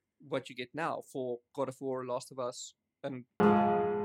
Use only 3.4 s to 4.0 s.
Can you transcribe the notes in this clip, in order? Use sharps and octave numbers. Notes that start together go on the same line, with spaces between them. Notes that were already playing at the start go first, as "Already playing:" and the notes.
Already playing: G#2 F3 G#3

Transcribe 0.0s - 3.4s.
what you get now for God of War, Last of Us, and